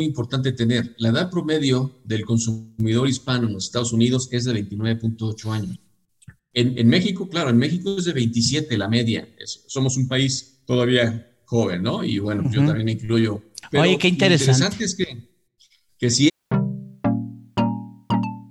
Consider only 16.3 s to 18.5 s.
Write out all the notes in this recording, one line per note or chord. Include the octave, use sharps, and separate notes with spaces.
C3 D#3 G3
A#2 G3 A#3 C#4
A#2 G3 A#3 C#4 G#5 A#5
A#2 G3 A#3 C#4 A#5
A5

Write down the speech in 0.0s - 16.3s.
importante tener. La edad promedio del consumidor hispano en los Estados Unidos es de 29.8 años. En, en, México, claro, en México es de 27 la media. somos un país todavía joven, ¿no? Y bueno, yo también incluyo. Oye, qué interesante. Lo interesante es que que si